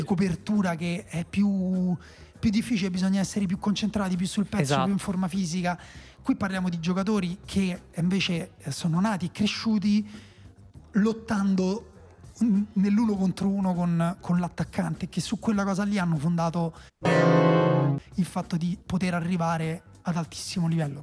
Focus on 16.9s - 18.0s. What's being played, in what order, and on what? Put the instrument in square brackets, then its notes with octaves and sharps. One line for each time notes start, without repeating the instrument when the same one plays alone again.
[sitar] A2 F3 D#4 [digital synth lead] C#3 [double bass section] E3 [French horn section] F#4 A4 C5